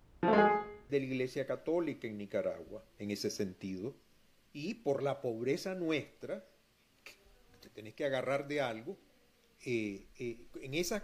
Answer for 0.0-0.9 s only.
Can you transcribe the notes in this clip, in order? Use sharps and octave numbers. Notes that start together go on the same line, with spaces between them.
F3
A3
G#3
G#4